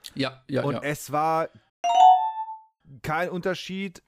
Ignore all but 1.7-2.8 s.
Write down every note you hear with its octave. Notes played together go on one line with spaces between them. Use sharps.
F5
A#5
F#5
A5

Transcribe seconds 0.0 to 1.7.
Ja, ja. Und ja. es war